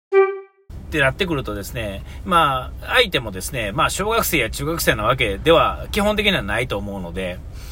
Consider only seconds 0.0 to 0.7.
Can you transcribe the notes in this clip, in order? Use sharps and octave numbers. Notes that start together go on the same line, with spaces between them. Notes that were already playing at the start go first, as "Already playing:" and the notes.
G4